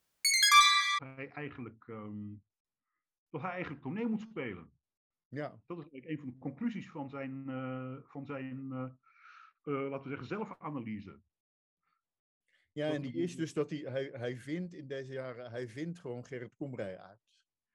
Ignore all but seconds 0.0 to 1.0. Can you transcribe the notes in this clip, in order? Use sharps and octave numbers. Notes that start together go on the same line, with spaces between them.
C#7
C7
G#6
D6
B6